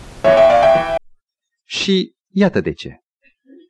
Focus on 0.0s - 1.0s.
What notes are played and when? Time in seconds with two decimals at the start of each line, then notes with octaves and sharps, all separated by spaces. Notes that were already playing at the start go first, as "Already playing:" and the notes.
0.24 E2 E3 C#5 E5
0.37 E5 G5
0.50 D5 F5
0.62 E5 G5
0.75 E3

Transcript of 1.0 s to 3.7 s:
Și iată de ce.